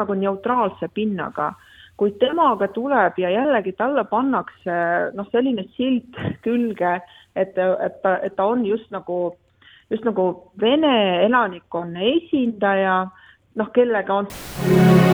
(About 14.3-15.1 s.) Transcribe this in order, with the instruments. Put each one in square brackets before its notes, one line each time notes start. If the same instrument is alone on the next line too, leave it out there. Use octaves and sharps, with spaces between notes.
[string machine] C#3 F3 G#3 F#4